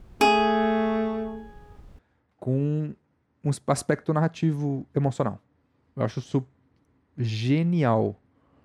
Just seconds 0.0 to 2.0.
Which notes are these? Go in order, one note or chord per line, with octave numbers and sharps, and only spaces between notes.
A3 G#4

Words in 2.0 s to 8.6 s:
Com um aspecto narrativo emocional. Eu acho isso genial.